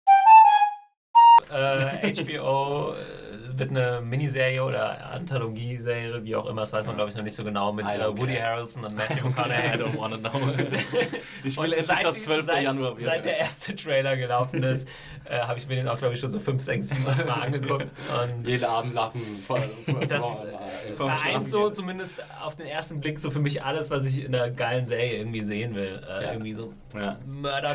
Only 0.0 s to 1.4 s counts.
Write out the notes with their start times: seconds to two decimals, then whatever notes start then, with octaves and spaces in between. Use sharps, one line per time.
0.07 G5
0.25 A5
0.43 G#5
1.15 A#5